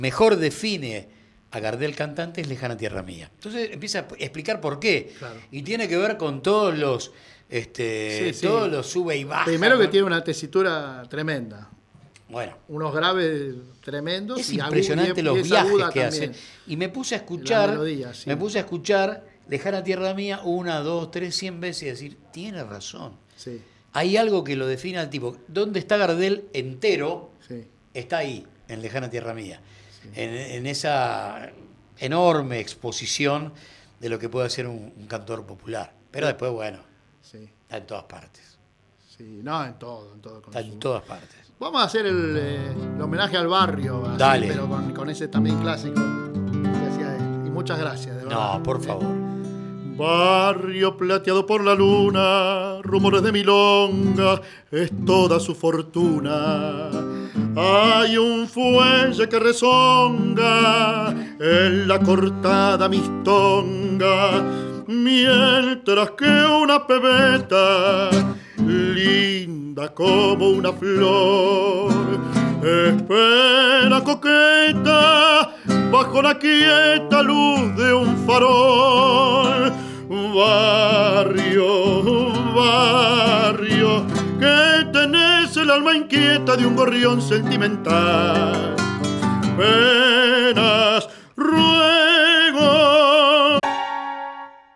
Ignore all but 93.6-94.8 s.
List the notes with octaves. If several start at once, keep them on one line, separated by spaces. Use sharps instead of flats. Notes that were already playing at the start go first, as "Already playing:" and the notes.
C#4 C#5 G5 A5 A#5